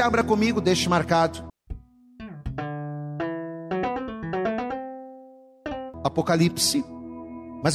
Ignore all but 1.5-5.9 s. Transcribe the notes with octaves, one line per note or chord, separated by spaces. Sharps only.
B3
A3
D3
C3
D3
E3
F#3
B3
C4
A3
E3
F#3
A3
B3
C4
D4
C4